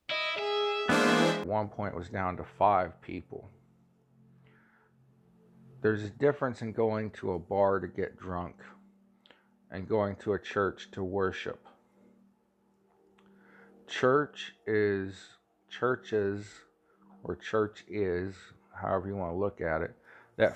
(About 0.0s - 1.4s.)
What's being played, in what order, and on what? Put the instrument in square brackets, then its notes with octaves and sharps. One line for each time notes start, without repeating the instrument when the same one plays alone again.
[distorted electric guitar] E4 [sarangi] D#5
[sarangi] G#4 [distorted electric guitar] E5
[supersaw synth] E3 D4 C5 [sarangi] G#3 [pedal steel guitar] A#3 B3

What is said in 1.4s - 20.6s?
one point it was down to five people. There's a difference in going to a bar to get drunk and going to a church to worship. Church is, churches, or church is, however you want to look at it, that